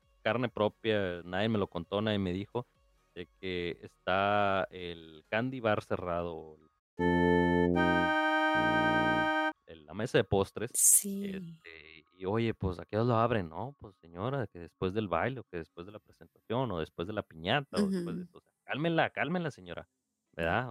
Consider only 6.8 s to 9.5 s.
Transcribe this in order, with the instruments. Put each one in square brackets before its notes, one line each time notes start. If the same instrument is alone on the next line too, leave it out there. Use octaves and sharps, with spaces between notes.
[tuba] F2 [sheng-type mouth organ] A4
[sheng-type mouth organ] D#4 G5
[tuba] A#1